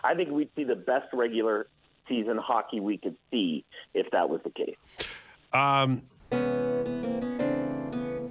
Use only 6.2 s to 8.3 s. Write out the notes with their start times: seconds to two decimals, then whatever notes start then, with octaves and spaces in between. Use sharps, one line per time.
6.32 C3 E3 G#3 B3 C#4
6.86 B3
7.03 A#3 C4
7.21 B3 C#4
7.39 C#3 E3 A3 C4 D4
7.92 B3 C#4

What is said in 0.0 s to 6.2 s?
I think we'd see the best regular season hockey we could see if that was the case. Um,